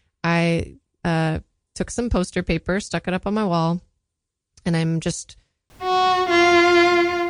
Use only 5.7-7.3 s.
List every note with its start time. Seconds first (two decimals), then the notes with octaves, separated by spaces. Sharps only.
5.83 F#4
6.30 F4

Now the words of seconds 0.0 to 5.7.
I, uh, took some poster paper, stuck it up on my wall, and I'm just